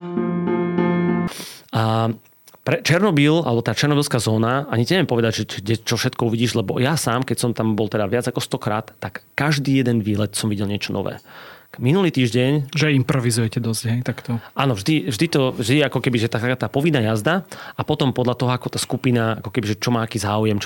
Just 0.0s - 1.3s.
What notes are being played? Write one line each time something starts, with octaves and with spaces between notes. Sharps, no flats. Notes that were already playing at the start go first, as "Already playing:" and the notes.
Already playing: F3
F3
F3
F3
F3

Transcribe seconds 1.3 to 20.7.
A pre Černobyl, alebo tá černobylská zóna, ani neviem povedať, že, čo všetko uvidíš, lebo ja sám, keď som tam bol teda viac ako 100 krát, tak každý jeden výlet som videl niečo nové. Minulý týždeň... Že improvizujete dosť, hej, takto. Áno, vždy, vždy to, vždy ako keby, že taká tá povinná jazda a potom podľa toho, ako tá skupina, ako keby, že čo má aký záujem, čo